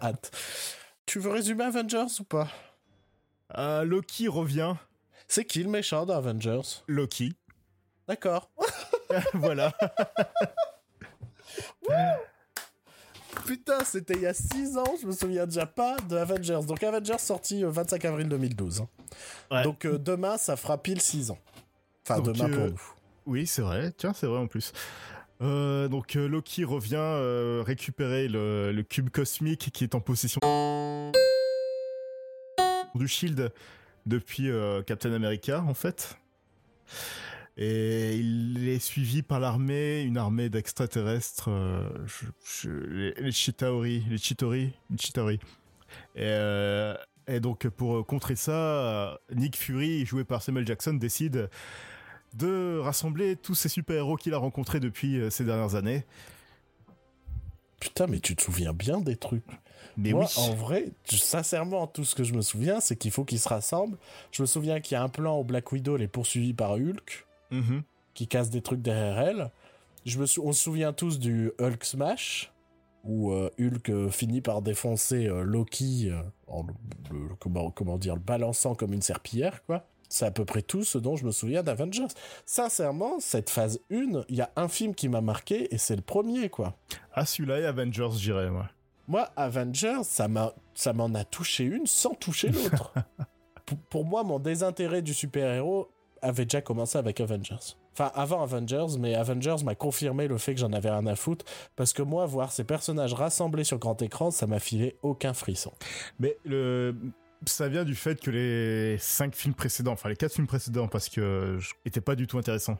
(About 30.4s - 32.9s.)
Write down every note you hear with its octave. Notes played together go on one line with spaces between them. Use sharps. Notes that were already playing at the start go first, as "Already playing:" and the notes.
D3
C5
F#4